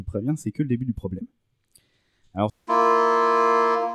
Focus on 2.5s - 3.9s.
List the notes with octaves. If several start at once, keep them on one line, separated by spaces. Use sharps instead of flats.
A#3 E4 F4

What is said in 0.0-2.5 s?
vous préviens, c'est que le début du problème. Alors